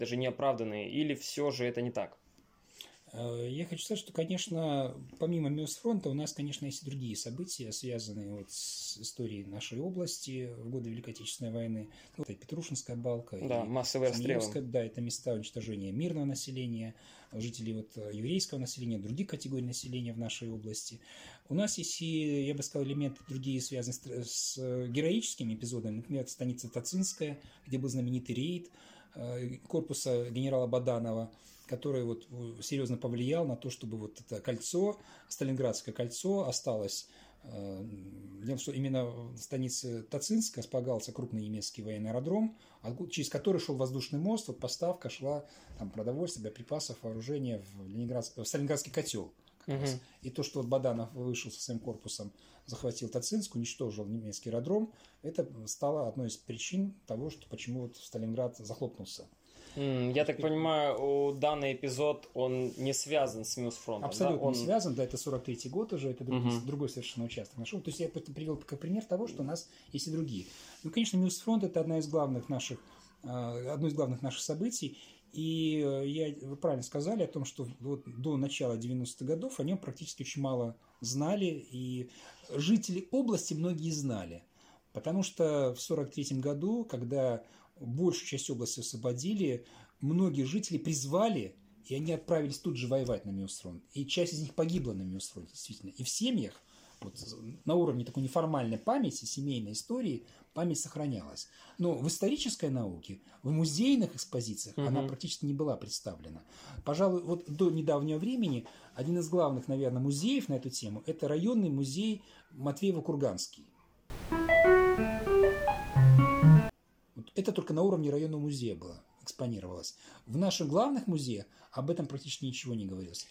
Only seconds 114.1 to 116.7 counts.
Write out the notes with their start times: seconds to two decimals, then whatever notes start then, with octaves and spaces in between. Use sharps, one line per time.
114.32 E4
114.49 E5
114.64 F#4
114.98 A3
115.27 G4
115.43 D5
115.68 G#5
115.96 C3
116.19 C#4
116.42 D#3
116.55 A3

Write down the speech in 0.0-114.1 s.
даже неоправданные, или все же это не так? Э, я хочу сказать, что, конечно, помимо Мёсфронта у нас, конечно, есть и другие события, связанные вот с историей нашей области в годы Великой Отечественной войны. Ну, это Петрушинская балка. Да, массовые обстрелы. Да, это места уничтожения мирного населения, жителей вот еврейского населения, других категорий населения в нашей области. У нас есть и, я бы сказал, элементы другие, связанные с, с героическими эпизодами. Например, станица Тацинская, где был знаменитый рейд э, корпуса генерала Баданова– который вот серьезно повлиял на то, чтобы вот это кольцо, Сталинградское кольцо осталось э, Дело в том, что именно в станице Тацинска располагался крупный немецкий военный аэродром, через который шел воздушный мост, вот поставка шла там, продовольствия, боеприпасов, вооружения в, Ленинград... в Сталинградский котел. Угу. И то, что вот Баданов вышел со своим корпусом, захватил Тацинск, уничтожил немецкий аэродром, это стало одной из причин того, что почему вот Сталинград захлопнулся. Я так понимаю, данный эпизод, он не связан с Миус-фронтом, Абсолютно да? он... не связан, да, это 43-й год уже, это другой, угу. другой совершенно участок нашел. То есть я привел как пример того, что у нас есть и другие. Ну, конечно, Миус-фронт – это одна из главных наших, а, одно из главных наших событий, и э, я, вы правильно сказали о том, что вот до начала 90-х годов о нем практически очень мало знали, и жители области многие знали. Потому что в 1943 году, когда большую часть области освободили, многие жители призвали, и они отправились тут же воевать на Миусфронт. И часть из них погибла на Миусфронте, действительно. И в семьях, вот, на уровне такой неформальной памяти, семейной истории, память сохранялась. Но в исторической науке, в музейных экспозициях угу. она практически не была представлена. Пожалуй, вот до недавнего времени один из главных, наверное, музеев на эту тему– это районный музей Матвеева-Курганский.